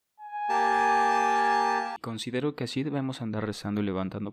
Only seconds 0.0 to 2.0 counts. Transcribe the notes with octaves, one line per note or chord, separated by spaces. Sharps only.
G#5
A#3 G4 A5